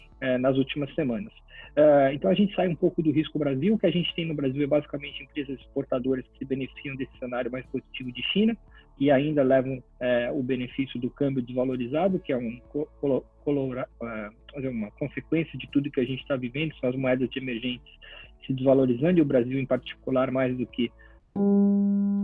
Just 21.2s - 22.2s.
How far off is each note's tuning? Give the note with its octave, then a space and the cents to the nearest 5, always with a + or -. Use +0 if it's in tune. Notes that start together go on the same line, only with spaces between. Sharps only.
G3 +40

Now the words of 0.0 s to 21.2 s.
é, nas últimas semanas. Uh, então a gente sai um pouco do risco Brasil. O que a gente tem no Brasil é basicamente empresas exportadoras que se beneficiam desse cenário mais positivo de China e ainda levam é, o benefício do câmbio desvalorizado, que é um, uh, uma consequência de tudo que a gente está vivendo, são as moedas de emergentes se desvalorizando e o Brasil em particular mais do que